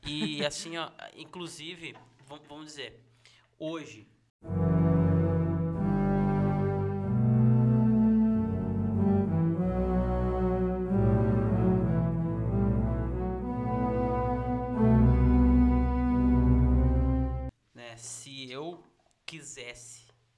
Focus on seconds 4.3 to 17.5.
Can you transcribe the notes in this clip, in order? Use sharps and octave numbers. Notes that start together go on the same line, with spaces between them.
F#1 F#2 E3
G1 G2 G3
B1 B2 A3
G1 F#2
G3
E3
B1 B2 F#3
B1 A2 G3
F#3
E3
B1 A2 E3
G3
E3
F#3
B1 A2 B3
C2 B2 A3
B3
C2 B2
C4